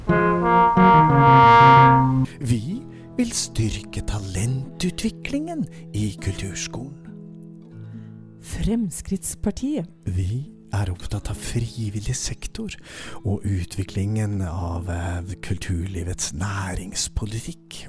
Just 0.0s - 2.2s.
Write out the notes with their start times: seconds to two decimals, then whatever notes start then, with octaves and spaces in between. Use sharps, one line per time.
0.09 F3 G#3
0.42 A#3
0.76 F#3 A#3
0.94 D#3
1.09 C#3 A#3
1.27 C3
1.43 A#2
1.60 C3
1.77 C3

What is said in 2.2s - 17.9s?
Vi vil styrke talentutviklingen i kulturskolen. Fremskrittspartiet? Vi er opptatt av frivillig sektor og utviklingen av eh, kulturlivets næringspolitikk,